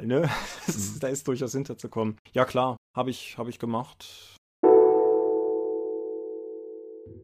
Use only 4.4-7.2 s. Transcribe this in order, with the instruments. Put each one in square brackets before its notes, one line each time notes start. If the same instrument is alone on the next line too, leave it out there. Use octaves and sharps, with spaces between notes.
[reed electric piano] E4 F#4 A4 B4